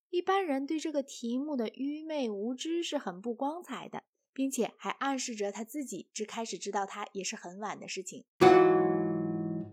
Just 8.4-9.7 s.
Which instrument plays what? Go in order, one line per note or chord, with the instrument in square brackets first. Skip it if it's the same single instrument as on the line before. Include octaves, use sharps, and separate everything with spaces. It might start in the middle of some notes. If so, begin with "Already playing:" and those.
[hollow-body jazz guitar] G#2 E3 F#3 F4 F#4